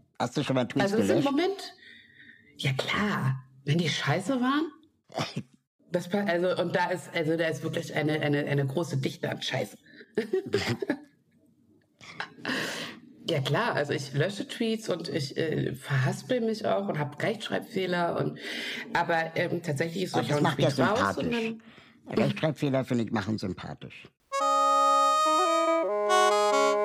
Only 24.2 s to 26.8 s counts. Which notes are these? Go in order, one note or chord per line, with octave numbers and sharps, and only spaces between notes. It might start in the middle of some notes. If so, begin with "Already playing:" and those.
C#5
C#4 D#5
D#4
F#4
E4
E4
F#3
G#3
F#4
G#4
C#4